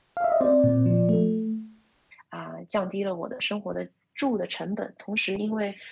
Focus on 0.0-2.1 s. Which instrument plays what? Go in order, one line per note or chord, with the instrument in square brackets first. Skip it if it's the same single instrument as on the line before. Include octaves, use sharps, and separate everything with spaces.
[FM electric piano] F5
E5
D#5
C4 C5 D5
A#2
F3
A3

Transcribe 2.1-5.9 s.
啊，降低了我的生活的住的成本，同时因为